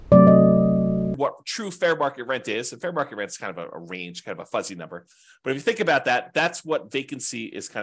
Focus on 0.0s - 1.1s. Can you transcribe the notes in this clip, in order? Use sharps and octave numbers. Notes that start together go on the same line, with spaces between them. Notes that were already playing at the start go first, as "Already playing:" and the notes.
C3 F#3 A3 C4 D5
D#5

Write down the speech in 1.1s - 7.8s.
what true fair market rent is. And fair market rent is kind of a, a range, kind of a fuzzy number. But if you think about that, that's what vacancy is kind